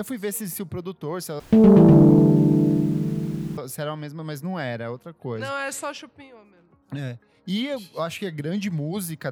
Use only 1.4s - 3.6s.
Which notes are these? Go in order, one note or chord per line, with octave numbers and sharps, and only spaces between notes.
A3
G3
E3
D3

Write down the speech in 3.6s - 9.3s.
se era a mesma, mas não era, é outra coisa. Não, é só chupinho mesmo. É. E eu acho que a grande música